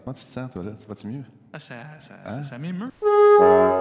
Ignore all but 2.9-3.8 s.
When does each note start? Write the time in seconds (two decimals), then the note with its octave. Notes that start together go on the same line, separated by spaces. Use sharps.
3.03 G#4
3.39 F#2